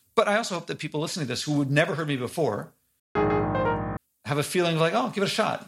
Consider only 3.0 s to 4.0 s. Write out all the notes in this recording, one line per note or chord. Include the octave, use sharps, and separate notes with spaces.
A#1 G#2 D#3 G#4
G#4
C5
A#4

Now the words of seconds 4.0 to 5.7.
have a feeling of like, oh, give it a shot.